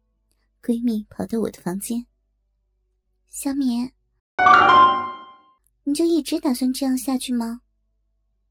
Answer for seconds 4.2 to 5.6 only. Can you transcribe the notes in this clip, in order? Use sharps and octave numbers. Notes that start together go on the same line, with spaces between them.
F#5
D6
F6
G5
C6